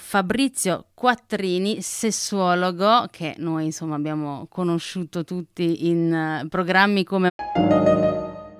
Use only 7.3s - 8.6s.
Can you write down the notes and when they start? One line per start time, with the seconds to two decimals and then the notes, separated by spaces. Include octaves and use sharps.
7.39 G#5
7.55 G#2 D#3 F#3 D4 F5
7.71 D#5
7.86 D#5
8.03 D#5